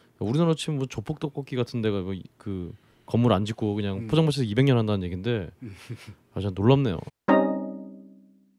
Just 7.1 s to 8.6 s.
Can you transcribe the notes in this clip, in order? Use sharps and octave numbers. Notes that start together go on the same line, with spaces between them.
G3 C4 C#4 D#4 D#5 A#5